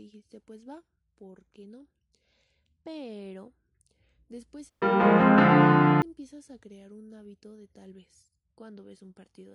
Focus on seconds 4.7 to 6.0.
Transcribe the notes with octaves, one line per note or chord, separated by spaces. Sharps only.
G3 A#3
F3 G#3
G#3 C4
D3 F3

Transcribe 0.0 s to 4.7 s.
dijiste, pues va, ¿por qué no? Pero después